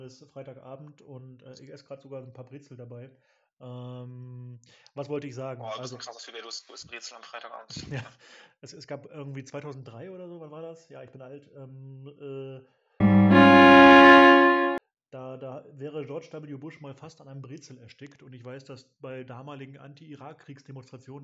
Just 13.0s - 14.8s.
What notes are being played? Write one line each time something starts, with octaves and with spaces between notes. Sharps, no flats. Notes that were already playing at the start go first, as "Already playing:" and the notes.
Already playing: G#2 G3
C#4 F4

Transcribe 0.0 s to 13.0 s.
es ist Freitagabend und äh, ich esse gerade sogar ein paar Brezel dabei. Ähm, was wollte ich sagen? Boah, bist also, ein krasses Figür, du isst Brezel am Freitagabend. Ja, es, es gab irgendwie 2003 oder so, wann war das? Ja, ich bin alt. Ähm, äh,